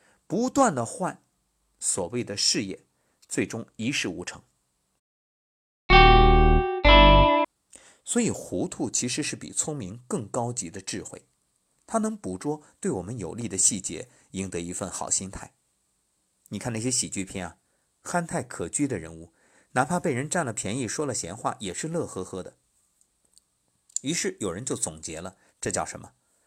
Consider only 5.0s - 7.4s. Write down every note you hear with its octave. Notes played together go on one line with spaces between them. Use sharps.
D#1 F#4 G4
G1 D4 E4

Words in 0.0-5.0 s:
不断的换，所谓的事业，最终一事无成。